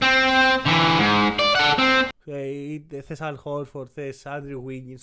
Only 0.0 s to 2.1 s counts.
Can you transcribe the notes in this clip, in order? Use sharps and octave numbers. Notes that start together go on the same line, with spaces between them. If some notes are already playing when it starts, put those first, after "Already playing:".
C4
D3 E3
G#2
D5
A4 F#5
C4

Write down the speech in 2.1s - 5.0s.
Ε, είτε θες Al Horford, θες Andrew Wiggins.